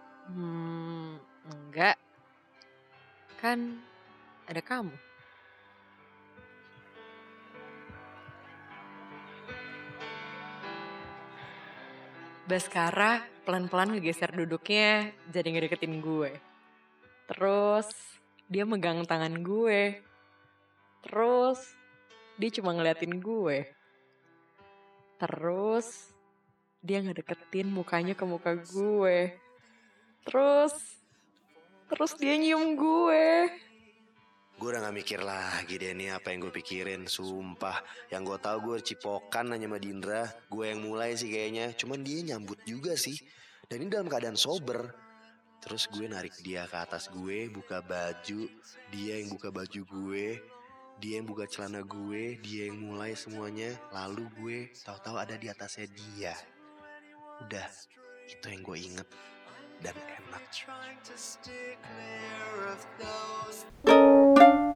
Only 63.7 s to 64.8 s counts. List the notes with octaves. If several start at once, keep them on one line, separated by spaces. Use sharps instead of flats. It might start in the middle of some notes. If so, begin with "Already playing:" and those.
C#4 A4 A#4 D#5
D4 F5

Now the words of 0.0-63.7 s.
Hmm, enggak. Kan ada kamu. Baskara pelan-pelan ngegeser duduknya jadi ngedeketin gue. Terus dia megang tangan gue. Terus dia cuma ngeliatin gue. Terus dia ngedeketin mukanya ke muka gue. Terus terus dia nyium gue. Gue udah gak mikir lagi deh nih apa yang gue pikirin. Sumpah Yang gue tahu gue cipokan nanya sama Dindra. Gue yang mulai sih kayaknya. Cuman dia nyambut juga sih. Dan ini dalam keadaan sober. Terus gue narik dia ke atas gue Buka baju. Dia yang buka baju gue. Dia yang buka celana gue. Dia yang mulai semuanya. Lalu gue tahu-tahu ada di atasnya dia. Udah Itu yang gue inget Dan enak